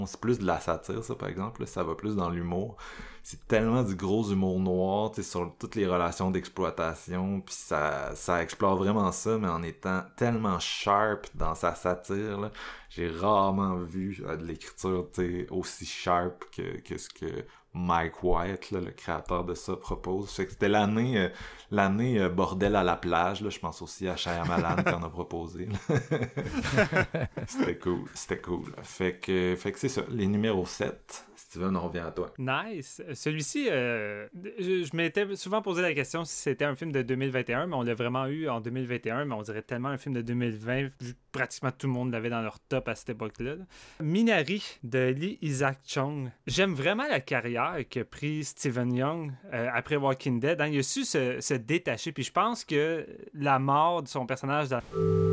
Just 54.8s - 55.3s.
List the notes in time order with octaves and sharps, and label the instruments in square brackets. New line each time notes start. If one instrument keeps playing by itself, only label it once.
[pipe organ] G2 E3 G4 A4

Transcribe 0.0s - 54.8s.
C'est plus de la satire, ça, par exemple. ça va plus dans l'humour. C'est tellement du gros humour noir, tu sur toutes les relations d'exploitation. Puis ça, ça explore vraiment ça, mais en étant tellement sharp dans sa satire. J'ai rarement vu euh, de l'écriture aussi sharp que, que ce que Mike White, le créateur de ça, propose. Fait que c'était l'année euh, l'année euh, bordel à la plage. Là. Je pense aussi à Shyamalan qui en a proposé. c'était cool, c'était cool. Fait que, fait que c'est ça, les numéros 7. Steven, on revient à toi. Nice. Celui-ci, euh, je, m'étais souvent posé la question si c'était un film de 2021, mais on l'a vraiment eu en 2021, mais on dirait tellement un film de 2020, vu que pratiquement tout le monde l'avait dans leur top à cette époque-là. Minari de Lee Isaac Chung. J'aime vraiment la carrière qu'a pris Steven Young euh, après Walking Dead. Hein. Il a su se, détacher, puis je pense que la mort de son personnage dans